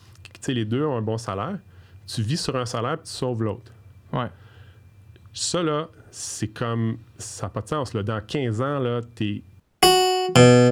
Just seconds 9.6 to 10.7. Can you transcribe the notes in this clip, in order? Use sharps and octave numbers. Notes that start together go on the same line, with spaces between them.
F#4
B2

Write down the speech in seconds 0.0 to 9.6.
tu sais, les deux ont un bon salaire, tu vis sur un salaire puis tu sauves l'autre. Ouais. Ça, là, c'est comme. Ça n'a pas de sens. Là. Dans 15 ans, là, t'es-